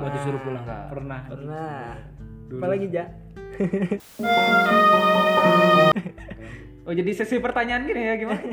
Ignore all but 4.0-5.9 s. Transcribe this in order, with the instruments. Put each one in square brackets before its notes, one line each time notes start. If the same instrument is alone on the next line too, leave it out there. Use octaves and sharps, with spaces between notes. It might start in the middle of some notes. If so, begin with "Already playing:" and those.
[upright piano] G#3
[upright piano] A#3 [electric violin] F5
[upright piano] F#3
G#3
[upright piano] G#3 [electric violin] D#5
[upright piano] F#3
F#3
F#3
F3
D#3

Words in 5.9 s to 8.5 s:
Oh jadi sesi pertanyaan gini ya gimana?